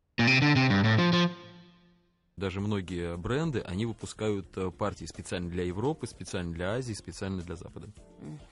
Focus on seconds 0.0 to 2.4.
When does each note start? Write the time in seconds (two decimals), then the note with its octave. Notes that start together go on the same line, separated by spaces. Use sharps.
0.19 A#2
0.27 C3
0.42 D3
0.56 C3
0.70 G2
0.84 A2
0.98 F3
1.13 F3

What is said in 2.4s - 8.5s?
Даже многие бренды, они выпускают э, партии специально для Европы, специально для Азии, специально для Запада.